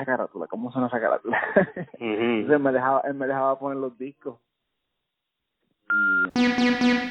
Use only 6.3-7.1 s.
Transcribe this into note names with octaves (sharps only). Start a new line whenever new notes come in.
B3
B3
B3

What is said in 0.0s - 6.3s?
carátula cómo son esa carátula Ujú. entonces me dejaba él me dejaba poner los discos y